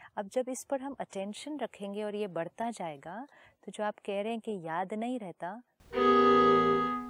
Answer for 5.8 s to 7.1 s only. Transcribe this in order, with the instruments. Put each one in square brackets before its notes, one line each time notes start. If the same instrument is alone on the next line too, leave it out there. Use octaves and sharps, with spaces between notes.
[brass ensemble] A1 A#4 [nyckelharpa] B3 G#4 [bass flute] G4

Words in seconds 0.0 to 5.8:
अब जब इस पर हम अटेंशन रखेंगे और ये बढ़ता जाएगा तो जो आप कह रहे हैं कि याद नहीं रहता